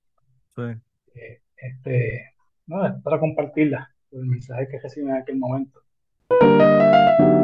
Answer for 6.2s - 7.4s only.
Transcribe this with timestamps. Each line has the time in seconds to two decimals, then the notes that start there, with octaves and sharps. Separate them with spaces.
6.31 B4
6.40 D3 G3 A#3 D4 A#4
6.60 D#5
6.80 E5
6.93 F5
7.07 E5
7.18 D3 F#3 B3 D#4 G4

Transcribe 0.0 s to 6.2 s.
sí, Eh, Este, no, es para compartirla, el mensaje que recibí en aquel momento.